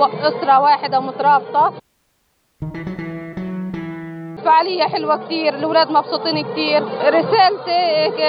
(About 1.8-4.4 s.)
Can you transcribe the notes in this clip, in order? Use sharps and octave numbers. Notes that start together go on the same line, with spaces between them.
D#3
E3
F#3
E3
F#3
E3